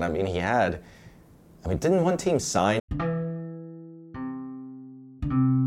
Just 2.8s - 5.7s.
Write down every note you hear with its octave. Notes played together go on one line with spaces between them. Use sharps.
D3
E3
C3
D3
C3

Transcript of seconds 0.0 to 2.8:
I mean, he had. I mean, didn't one team sign